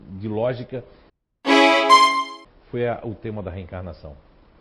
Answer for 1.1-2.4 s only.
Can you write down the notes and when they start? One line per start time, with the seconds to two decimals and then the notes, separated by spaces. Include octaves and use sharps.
1.46 C#4 E4 G#4
1.90 C6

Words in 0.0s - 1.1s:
de lógica